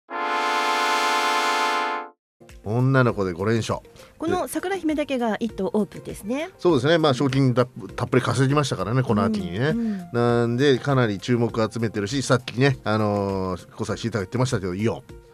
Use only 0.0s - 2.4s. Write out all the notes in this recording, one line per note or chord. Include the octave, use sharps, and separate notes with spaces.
B3 C4 D4 F4 G#4 A4